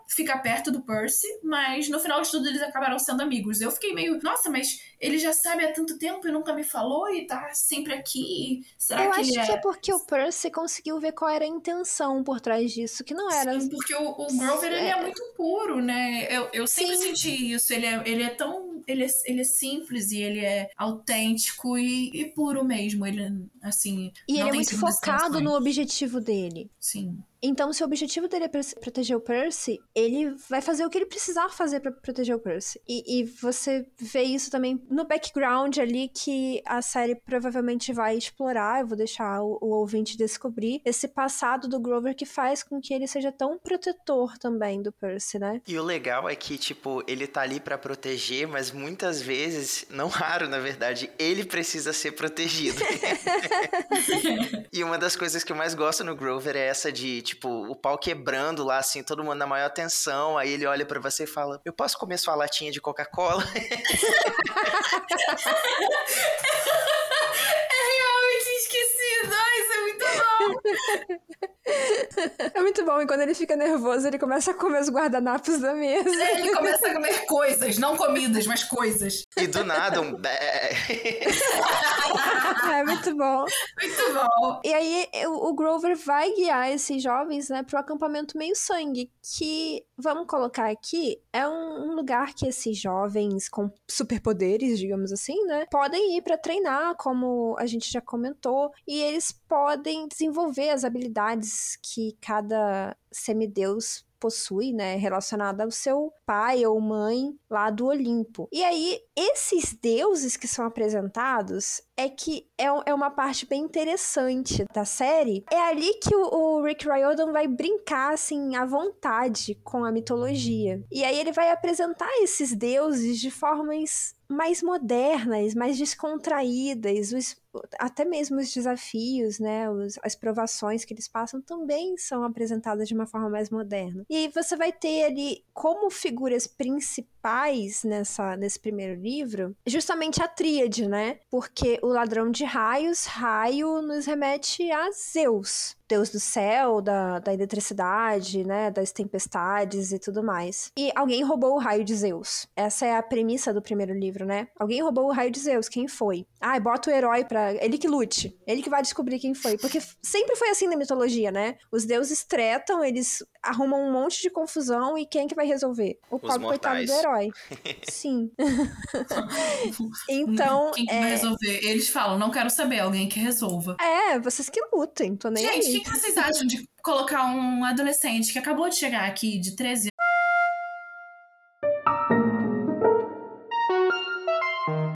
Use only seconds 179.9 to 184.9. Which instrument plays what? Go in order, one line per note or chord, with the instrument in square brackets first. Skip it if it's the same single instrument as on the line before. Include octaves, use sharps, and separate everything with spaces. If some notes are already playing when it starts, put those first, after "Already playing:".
[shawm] F5
[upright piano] D5
A#5 D6 E6
A#1 A2 A#4 A#6
E1
D#4
A4 A#4
[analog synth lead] A#5
F#4
F6
E5
C6
D#3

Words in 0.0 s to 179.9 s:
ficar perto do Percy, mas no final de tudo eles acabaram sendo amigos. Eu fiquei meio, nossa, mas ele já sabe há tanto tempo e nunca me falou e tá sempre aqui. Será eu que acho ele que é? é porque o Percy conseguiu ver qual era a intenção por trás disso, que não era Sim, porque o, o Grover ele é muito puro, né? Eu, eu sempre Sim. senti isso. Ele é, ele é tão. Ele é, ele é simples e ele é autêntico e, e puro mesmo. Ele, assim. E não ele é muito focado no objetivo dele. Sim. Então, se o objetivo dele é proteger o Percy, ele vai fazer o que ele precisar fazer pra proteger o Percy. E, e você vê isso também no background ali que a série provavelmente vai explorar. Eu vou deixar o, o ouvinte descobrir esse passado do Grover que faz com que ele seja tão protetor também do Percy, né? E o legal é que, tipo, ele tá ali pra proteger, mas muitas vezes, não raro na verdade, ele precisa ser protegido. e uma das coisas que eu mais gosto no Grover é essa de, tipo, o pau quebrando lá, assim, todo mundo na maior atenção, aí ele olha pra você e fala: Eu posso comer sua latinha de Coca-Cola? É muito bom. E quando ele fica nervoso, ele começa a comer os guardanapos da mesa. Ele começa a comer coisas, não comidas, mas coisas. e do nada, um. é muito bom. Muito bom. E aí o, Grover vai guiar esses jovens, né, pro acampamento meio sangue, que vamos colocar aqui é um, um lugar que esses jovens com superpoderes, digamos assim, né, podem ir pra treinar, como a gente já comentou, e eles podem desenvolver as habilidades que cada semideus possui, né, relacionada ao seu pai ou mãe lá do Olimpo. E aí, esses deuses que são apresentados é que é, é uma parte bem interessante da série. É ali que o, o Rick Riordan vai brincar, assim, à vontade com a mitologia. E aí ele vai apresentar esses deuses de formas mais modernas, mais descontraídas, os, até mesmo os desafios, né, os, as provações que eles passam também são apresentadas de uma forma mais moderna. E aí você vai ter ali como figuras principais nessa, nesse primeiro livro, justamente a tríade, né? Porque o ladrão de raios, raio, nos remete a Zeus. Deus do céu, da, da eletricidade, né? Das tempestades e tudo mais. E alguém roubou o raio de Zeus. Essa é a premissa do primeiro livro, né? Alguém roubou o raio de Zeus. Quem foi? Ah, bota o herói pra. Ele que lute. Ele que vai descobrir quem foi. Porque sempre foi assim na mitologia, né? Os deuses tretam, eles arrumam um monte de confusão e quem que vai resolver? O pobre coitado do herói. Sim. então. Quem que é... vai resolver? Eles falam, não quero saber, alguém que resolva. É, vocês que lutem, tô nem Gente, aí. Que, que vocês acham de colocar um adolescente que acabou de chegar aqui, de 13